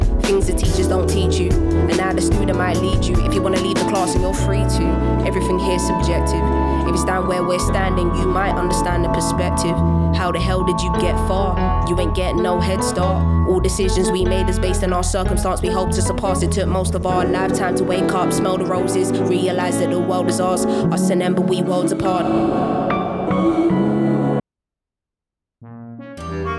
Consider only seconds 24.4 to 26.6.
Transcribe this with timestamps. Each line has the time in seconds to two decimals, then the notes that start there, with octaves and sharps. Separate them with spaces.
25.62 A#2
25.99 C#4
26.17 E2 G3 G4
26.29 G2
26.45 A#3 C#6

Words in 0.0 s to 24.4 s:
Things the teachers don't teach you, and now the student might lead you. If you wanna leave the class, and you're free to. Everything here's subjective. If stand where we're standing, you might understand the perspective. How the hell did you get far? You ain't getting no head start. All decisions we made is based on our circumstance. We hope to surpass it. Took most of our lifetime to wake up, smell the roses, realize that the world is ours. Us and them, but we worlds apart.